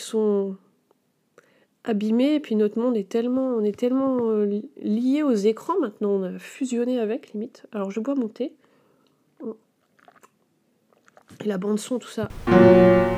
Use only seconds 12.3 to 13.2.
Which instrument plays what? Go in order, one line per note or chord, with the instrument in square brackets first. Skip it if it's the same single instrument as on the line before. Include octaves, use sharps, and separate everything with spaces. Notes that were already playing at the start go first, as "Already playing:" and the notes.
[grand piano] A#2 F#3